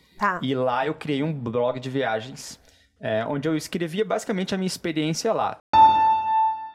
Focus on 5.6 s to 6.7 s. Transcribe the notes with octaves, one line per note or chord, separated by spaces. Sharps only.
A5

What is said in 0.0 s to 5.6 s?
Tá. E lá eu criei um blog de viagens é, onde eu escrevia basicamente a minha experiência lá.